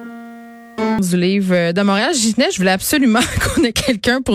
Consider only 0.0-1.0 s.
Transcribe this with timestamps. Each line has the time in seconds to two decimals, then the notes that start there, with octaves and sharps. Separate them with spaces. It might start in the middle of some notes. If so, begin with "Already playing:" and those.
Already playing: A#3
0.78 A3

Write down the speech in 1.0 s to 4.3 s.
du livre de Montréal. Je voulais absolument qu'on ait quelqu'un pour